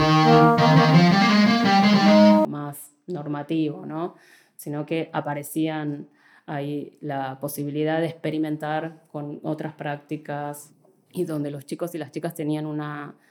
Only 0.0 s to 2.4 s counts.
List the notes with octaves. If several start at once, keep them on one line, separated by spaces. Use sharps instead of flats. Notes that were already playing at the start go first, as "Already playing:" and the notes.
Already playing: D#3
A#3
D#3 A#3
C4
D#3 A#3
C4
F3
G3
A#3
G#3
A#3
G3
G#3
G3
D#4
G#3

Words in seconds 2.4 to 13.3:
más normativo, ¿no? sino que aparecían ahí la posibilidad de experimentar con otras prácticas y donde los chicos y las chicas tenían una